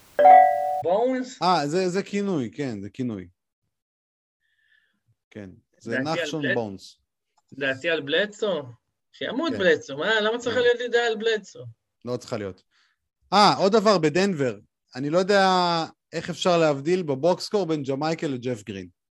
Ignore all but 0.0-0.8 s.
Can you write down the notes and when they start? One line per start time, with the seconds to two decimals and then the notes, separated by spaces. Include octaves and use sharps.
0.19 D5
0.25 F#5
0.30 F5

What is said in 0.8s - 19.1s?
בונס? אה, זה, זה כינוי, כן, זה כינוי. כן, זה נחשון בלד- בונס. דעתי על בלדסו? שימות כן. בלדסו, מה? למה צריכה כן. להיות לי דעה על בלדסו? לא צריכה להיות. אה, עוד דבר בדנבר. אני לא יודע איך אפשר להבדיל ב box score בין ג'מייקל לג'ף גרין.